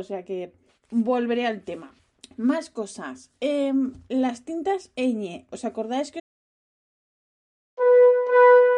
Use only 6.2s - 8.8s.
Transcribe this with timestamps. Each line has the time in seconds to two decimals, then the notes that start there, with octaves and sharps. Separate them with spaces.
7.78 B4
8.28 B4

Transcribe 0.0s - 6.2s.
sea que volveré al tema. Más cosas. Eh, las tintas Eñe. ¿Os acordáis que